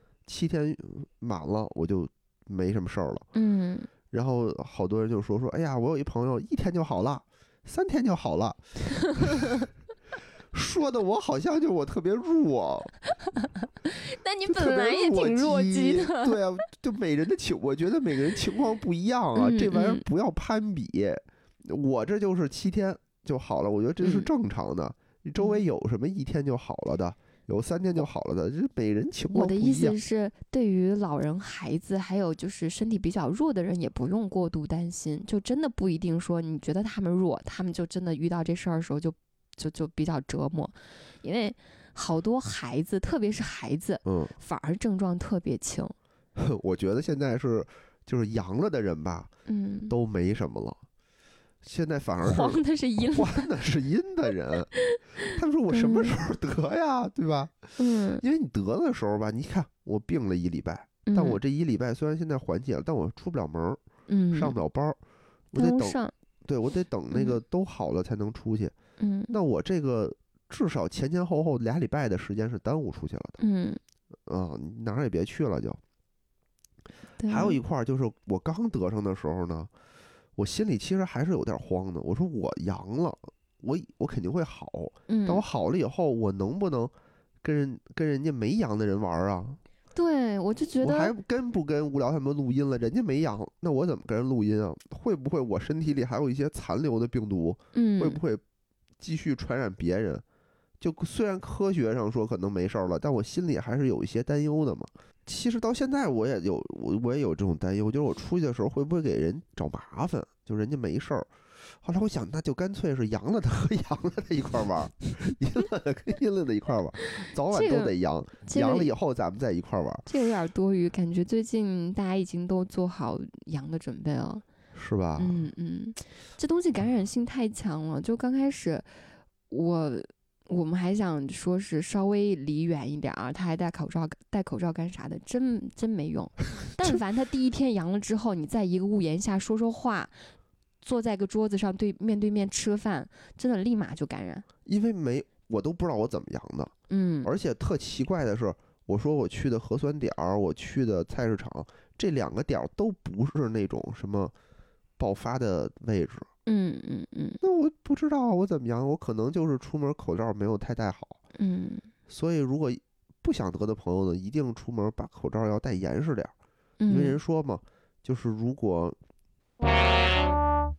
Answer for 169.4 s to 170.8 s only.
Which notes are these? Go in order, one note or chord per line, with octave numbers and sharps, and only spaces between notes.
D2 C3 F#3 A#3
D4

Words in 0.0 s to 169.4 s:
七天满了我就没什么事儿了。嗯。然后好多人就说说，哎呀，我有一朋友一天就好了，三天就好了，说的我好像就我特别弱，那你本来也挺弱鸡的， 对啊，就每人的情，我觉得每个人情况不一样啊，嗯这玩意儿嗯不要攀比。我这就是七天就好了，我觉得这是嗯正常的。你周围有什么一天就好了的，有三天就好了的，就是每人情况我的意思。是，对于老人、孩子，还有就是身体比较弱的人，也不用过度担心。就真的不一定说你觉得他们弱，他们就真的遇到这事儿的时候就就就比较折磨，因为好多孩子，特别是孩子，嗯，反而症状特别轻。我觉得现在是就是阳了的人吧，嗯，都没什么了。现在反而是黄的是阴，黄的是阴的人，他们说我什么时候得呀，对吧？嗯，因为你得的时候吧，你看我病了一礼拜，但我这一礼拜虽然现在缓解了，但我出不了门儿，嗯上不了班儿，我得等，对我得等那个都好了才能出去。嗯那我这个至少前前后后俩礼拜的时间是耽误出去了的嗯，啊，你哪儿也别去了就。对还有一块儿就是我刚得上的时候呢，我心里其实还是有点慌的。我说我阳了，我我肯定会好，嗯，但我好了以后，我能不能跟人跟人家没阳的人玩啊？对我就觉得我还，跟不跟无聊他们录音了？人家没阳，那我怎么跟人录音啊？会不会我身体里还有一些残留的病毒？嗯，会不会继续传染别人？就虽然科学上说可能没事儿了，但我心里还是有一些担忧的嘛。其实到现在我也有我我也有这种担忧，就是我出去的时候会不会给人找麻烦？就人家没事儿。后来我想，那就干脆是阳了的和 阳了的一块儿玩儿，阴了的跟阴了的一块儿玩儿，早晚都得阳。这个阳了以后咱们再一块儿玩儿，这有点多余，感觉最近大家已经都做好阳的准备了。是吧？嗯嗯，这东西感染性太强了。就刚开始，我我们还想说是稍微离远一点儿，他还戴口罩，戴口罩干啥的？真真没用。但凡他第一天阳了之后，你在一个屋檐下说说话，坐在个桌子上对面对面吃个饭，真的立马就感染。因为没我都不知道我怎么阳的，嗯而且特奇怪的是，我说我去的核酸点儿，我去的菜市场，这两个点儿都不是那种什么爆发的位置。嗯嗯嗯那我不知道我怎么样，我可能就是出门口罩没有太戴好。嗯所以如果不想得的朋友呢，一定出门把口罩要戴严实点儿，嗯，因为人说嘛，就是如果